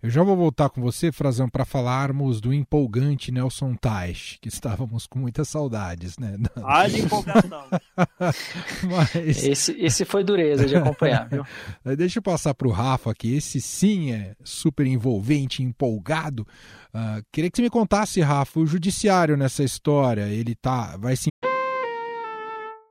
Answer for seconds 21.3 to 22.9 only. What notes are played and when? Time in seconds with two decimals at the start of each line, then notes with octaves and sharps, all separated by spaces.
21.43 C5
21.83 A#4
22.24 A4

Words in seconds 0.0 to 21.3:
Eu já vou voltar com você, Frazão, para falarmos do empolgante Nelson Teich, que estávamos com muitas saudades, né? Haja empolgação. Mas... esse, esse foi dureza de acompanhar, viu? Deixa eu passar para o Rafa aqui, esse sim é super envolvente, empolgado. Uh, queria que você me contasse, Rafa, o judiciário nessa história, ele tá, vai se